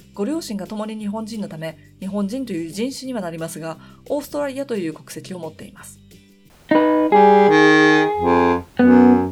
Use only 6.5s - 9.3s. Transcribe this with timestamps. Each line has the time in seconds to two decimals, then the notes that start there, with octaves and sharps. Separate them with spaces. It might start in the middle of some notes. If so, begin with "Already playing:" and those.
6.71 D#4 B4
7.12 G3 G#4
7.49 D#3
8.17 F2
8.79 F#2 B3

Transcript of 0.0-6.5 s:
ご両親が共に日本人のため、日本人という人種にはなりますが、オーストラリアという国籍を持っています。